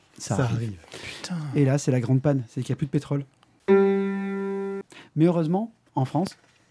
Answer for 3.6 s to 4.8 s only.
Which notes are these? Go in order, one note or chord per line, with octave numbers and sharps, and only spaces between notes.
G3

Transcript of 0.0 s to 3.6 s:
ça, ça, arrive. arrive. Putain. Et là, c'est la grande panne, c'est qu'il n'y a plus de pétrole.